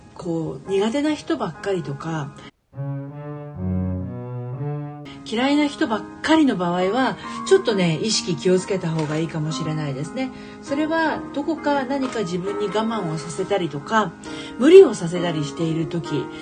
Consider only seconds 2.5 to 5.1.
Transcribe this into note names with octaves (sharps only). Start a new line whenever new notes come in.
C#3
D3
F#2
B2
D3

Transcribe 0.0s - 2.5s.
こう苦手な人ばっかりとか